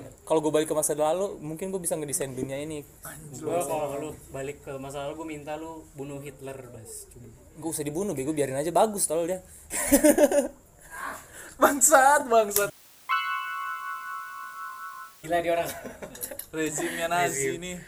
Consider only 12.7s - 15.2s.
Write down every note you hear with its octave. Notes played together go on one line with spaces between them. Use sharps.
C6 C#6 E6 F#6